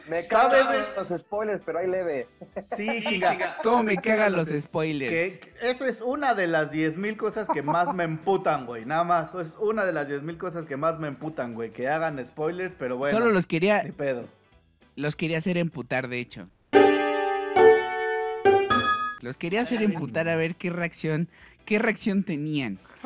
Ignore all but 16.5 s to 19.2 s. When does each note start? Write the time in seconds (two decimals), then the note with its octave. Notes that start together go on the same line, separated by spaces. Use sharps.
16.73 D4 G4 G#4
17.56 F#4 A4
18.45 G4
18.70 D#6 G#6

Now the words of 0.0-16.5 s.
Me cagan los spoilers, pero hay leve. Sí, chinga. Cómo me cagan los spoilers. Que eso es una de las 10.000 cosas que más me emputan, güey. Nada más. Es una de las 10.000 cosas que más me emputan, güey. Que hagan spoilers, pero bueno. Solo los quería Ni pedo. Los quería hacer emputar, de hecho.